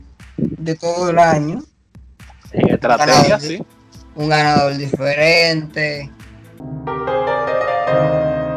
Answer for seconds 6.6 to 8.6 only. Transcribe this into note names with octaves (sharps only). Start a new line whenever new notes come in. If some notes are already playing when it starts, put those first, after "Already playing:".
Already playing: D2 C3 D#3
G4 A#4
G#4 C5
A#4 D5
C5 D#5
D#5
D5 F5
D2 C3 D#3 C5 D#5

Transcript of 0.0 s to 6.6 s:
de todo el año. En estrategia, sí. Un ganador diferente,